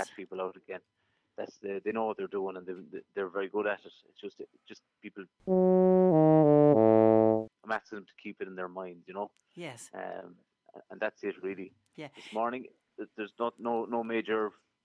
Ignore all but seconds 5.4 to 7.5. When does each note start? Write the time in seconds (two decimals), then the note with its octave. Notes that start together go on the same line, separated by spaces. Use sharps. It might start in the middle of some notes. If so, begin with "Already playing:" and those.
5.48 F#3
6.12 D#3
6.43 D3
6.74 A2